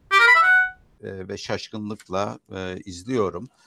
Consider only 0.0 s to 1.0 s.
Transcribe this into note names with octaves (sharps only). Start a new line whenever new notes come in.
G4
A#4
B5
E5
F#5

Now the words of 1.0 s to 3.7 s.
e, ve şaşkınlıkla e, izliyorum.